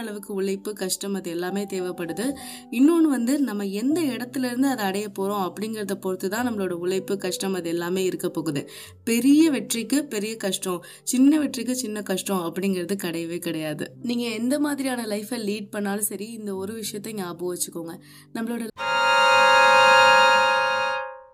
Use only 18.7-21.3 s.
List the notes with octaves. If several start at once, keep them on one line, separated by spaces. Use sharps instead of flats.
C5 C#5 G#5 A#5 D#6 F6